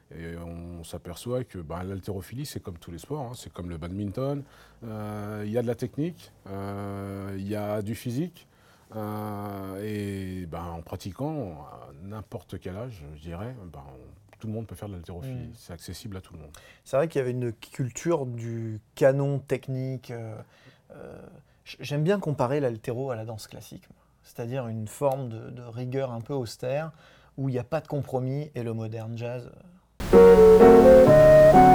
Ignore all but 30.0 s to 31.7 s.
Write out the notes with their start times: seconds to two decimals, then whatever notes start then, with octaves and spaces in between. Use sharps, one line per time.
30.13 F#3 A#4
30.36 A4
30.59 A3 C4 F#4 A#4
30.83 C5
31.07 D3 D#5
31.53 F#3 C4 F#4 F#5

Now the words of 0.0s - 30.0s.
Et on s'aperçoit que ben, l'haltérophilie, c'est comme tous les sports, hein, c'est comme le badminton. Euh, Il y a de la technique, euh, il y a du physique. Et ben, en pratiquant, à n'importe quel âge, je dirais, ben, on- tout le monde peut faire de l'haltérophilie. Mm. C'est accessible à tout le monde. C'est vrai qu'il y avait une culture du canon technique. euh, euh, J'aime bien comparer l'altéro à la danse classique, c'est-à-dire une forme de, rigueur un peu austère où il n'y a pas de compromis et le moderne jazz, euh,